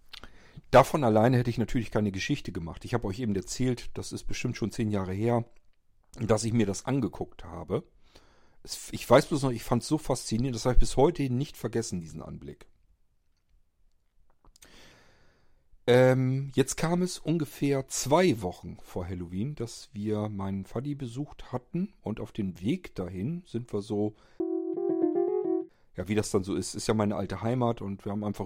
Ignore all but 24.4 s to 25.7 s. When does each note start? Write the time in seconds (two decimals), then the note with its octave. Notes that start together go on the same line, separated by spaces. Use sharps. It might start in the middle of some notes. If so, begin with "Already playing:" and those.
Already playing: E4 F#4
24.77 F4 G4
24.89 E4 F#4
25.02 D#4 F4
25.15 F4 G4
25.28 F#4 G#4
25.44 E4 F#4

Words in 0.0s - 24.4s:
Davon alleine hätte ich natürlich keine Geschichte gemacht. Ich habe euch eben erzählt, das ist bestimmt schon zehn Jahre her, dass ich mir das angeguckt habe. Ich weiß bloß noch, ich fand es so faszinierend, das habe ich bis heute nicht vergessen, diesen Anblick. Ähm, jetzt kam es ungefähr zwei Wochen vor Halloween, dass wir meinen Faddy besucht hatten und auf dem Weg dahin sind wir so,